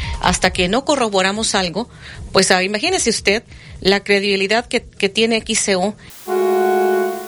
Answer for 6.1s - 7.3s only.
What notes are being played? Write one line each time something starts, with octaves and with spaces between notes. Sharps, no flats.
G#3 A3 F4 F#4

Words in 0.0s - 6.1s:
hasta que no corroboramos algo, pues ah, imagínese usted la credibilidad que, tiene XCO